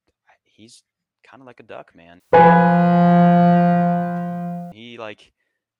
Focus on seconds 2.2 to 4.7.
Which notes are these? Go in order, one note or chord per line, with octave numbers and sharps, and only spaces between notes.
F3 B4 G#5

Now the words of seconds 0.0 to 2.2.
he's kind of like a duck, man.